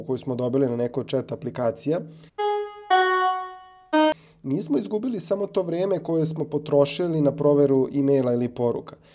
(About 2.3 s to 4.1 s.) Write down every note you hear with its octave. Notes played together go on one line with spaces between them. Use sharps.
G#4
F#4
D#4